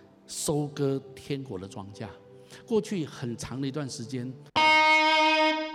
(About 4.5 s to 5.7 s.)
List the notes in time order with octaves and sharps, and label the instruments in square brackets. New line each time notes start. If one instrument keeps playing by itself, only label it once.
[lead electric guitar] D#4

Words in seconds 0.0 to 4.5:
收割天国的庄稼。过去很长的一段时间，